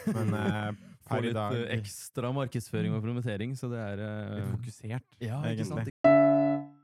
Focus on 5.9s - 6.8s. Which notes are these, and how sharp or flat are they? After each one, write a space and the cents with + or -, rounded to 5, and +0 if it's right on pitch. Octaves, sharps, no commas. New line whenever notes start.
D3 -40 E5 +0